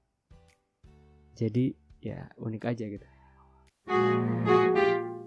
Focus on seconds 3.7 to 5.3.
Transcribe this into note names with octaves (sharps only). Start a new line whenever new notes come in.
A#2 F3 G#3 F#4 G#4
F#4 G#4
F4 G4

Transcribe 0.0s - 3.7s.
Jadi ya unik aja gitu.